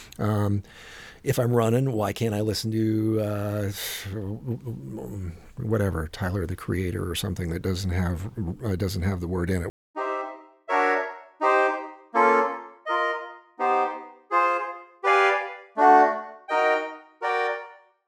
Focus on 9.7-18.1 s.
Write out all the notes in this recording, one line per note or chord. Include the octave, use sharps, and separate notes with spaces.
D#4 G4 C5 E5
D4 F#4 A#4 C#5 E5
D#4 G4 C5
A#3 C#4 F4 A4
F4 A#4 D#5
B3 D#4 G4 C5
F4 G#4 C5
G4 B4 D5 F5 G#5
A3 D4 F#4
D#4 F#4 A#4 D#5 G5
F#4 A#4 D5 G5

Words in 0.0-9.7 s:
Um, if I'm running, why can't I listen to uh, whatever Tyler the Creator or something that doesn't have uh, doesn't have the word in it?